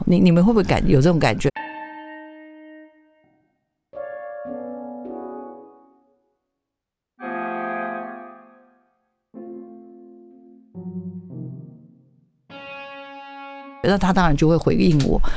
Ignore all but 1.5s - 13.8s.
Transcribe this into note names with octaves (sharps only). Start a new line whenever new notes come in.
D#4 A5
C#5 D5 F5
B3 C#4 A4
C#4 E4 F#4 G#4
F3 A3 B3 G4 G#4
A3 C4 F4
G2 F3 F#3
C3 D#3 F3 A#3
C#4